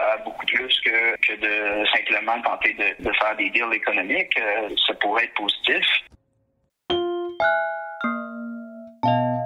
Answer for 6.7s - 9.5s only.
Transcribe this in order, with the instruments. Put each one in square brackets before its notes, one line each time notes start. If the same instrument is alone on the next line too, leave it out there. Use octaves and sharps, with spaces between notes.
[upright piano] F4 G7
[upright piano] E5 [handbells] G#5 F6 F#6
[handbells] A#3 F6
[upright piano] B2 [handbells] D#5 F5 A5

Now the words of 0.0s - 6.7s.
à beaucoup plus que, que de simplement tenter de, de faire des deals économiques, euh, ça pourrait être positif.